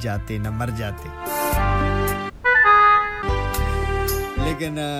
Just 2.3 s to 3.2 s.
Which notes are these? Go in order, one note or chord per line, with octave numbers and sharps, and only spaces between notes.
B4
A5
G#4